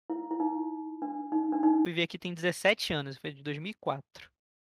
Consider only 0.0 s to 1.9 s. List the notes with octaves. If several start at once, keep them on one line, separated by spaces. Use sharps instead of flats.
E4
E4
D#4
D4
D#4
D4
D#4